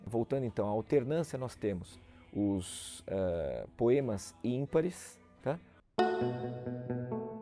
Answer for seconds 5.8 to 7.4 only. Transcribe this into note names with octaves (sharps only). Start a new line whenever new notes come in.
A3 F#4
B2
B2
B2
B2
A3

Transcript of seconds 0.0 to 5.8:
Voltando então à alternância, nós temos os poemas ímpares, tá?